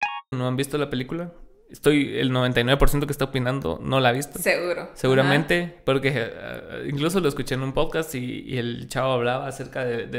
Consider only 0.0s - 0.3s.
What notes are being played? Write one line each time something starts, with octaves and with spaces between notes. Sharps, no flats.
G#5 A#5 C#6